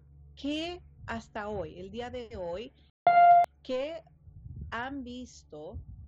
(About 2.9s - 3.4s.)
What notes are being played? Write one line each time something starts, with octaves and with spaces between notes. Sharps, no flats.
F5